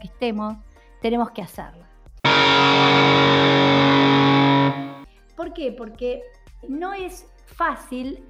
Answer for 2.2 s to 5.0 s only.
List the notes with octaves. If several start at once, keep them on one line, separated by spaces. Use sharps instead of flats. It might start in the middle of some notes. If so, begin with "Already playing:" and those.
C#3 A#4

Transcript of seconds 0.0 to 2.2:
que estemos, tenemos que hacerla.